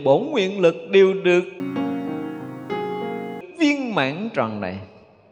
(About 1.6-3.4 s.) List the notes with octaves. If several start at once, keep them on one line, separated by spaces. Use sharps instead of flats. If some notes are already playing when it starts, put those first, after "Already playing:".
Already playing: C3 F#3 C#4
A#3 C#4
D#3
C3
F#3 G#4
A#3